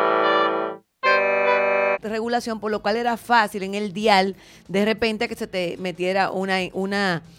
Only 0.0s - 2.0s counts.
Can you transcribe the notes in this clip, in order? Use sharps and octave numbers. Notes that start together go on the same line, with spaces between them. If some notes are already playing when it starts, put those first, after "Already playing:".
Already playing: A2 E3 G3
D5
B2 G3 C5
B4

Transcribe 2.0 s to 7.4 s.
regulación, por lo cual era fácil en el dial de repente que se te metiera una, una,